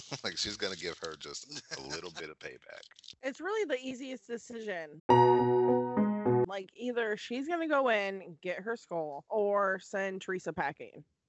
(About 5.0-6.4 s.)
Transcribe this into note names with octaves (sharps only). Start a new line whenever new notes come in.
B2 A#5
B2
B3
G#3
B2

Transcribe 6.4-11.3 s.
Like either she's gonna go in and get her skull, or send Teresa packing,